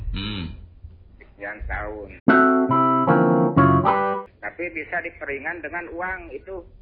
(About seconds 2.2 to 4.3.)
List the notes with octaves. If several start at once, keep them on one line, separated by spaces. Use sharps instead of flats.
C4 F#4 A4 E5 F#5
C3 E4
D3 E3 F3 A#3 C4 C#4
F#2 C#3 E4 F4 C#5
G3 G4 G#4 B4